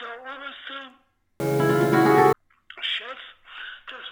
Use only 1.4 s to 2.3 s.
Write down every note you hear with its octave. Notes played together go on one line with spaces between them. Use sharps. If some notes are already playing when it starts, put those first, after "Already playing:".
Already playing: C#3 E3 G#3
E4
F4
F4
E4 F#4
F#4 G#4
G4 A4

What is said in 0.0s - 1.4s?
der oberste